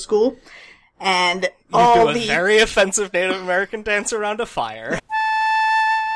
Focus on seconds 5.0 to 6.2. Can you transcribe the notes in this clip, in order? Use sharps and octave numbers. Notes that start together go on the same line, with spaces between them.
A5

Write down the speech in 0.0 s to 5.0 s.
school. and You all do a the very offensive Native American dance around a fire.